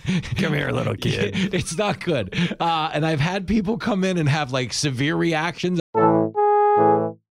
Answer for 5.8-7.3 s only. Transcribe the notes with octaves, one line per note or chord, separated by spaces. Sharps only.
A2 E3 A4
G#4
A2 E3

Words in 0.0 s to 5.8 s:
Come here, little kid. it's not good. Uh, and I've had people come in and have like severe reactions.